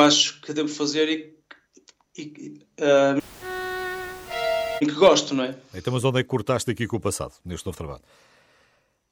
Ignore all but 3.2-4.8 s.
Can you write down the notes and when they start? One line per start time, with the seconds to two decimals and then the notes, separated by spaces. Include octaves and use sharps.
3.42 F#4
4.29 A#4 E5 F5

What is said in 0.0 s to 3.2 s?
acho que devo fazer e, e, uh,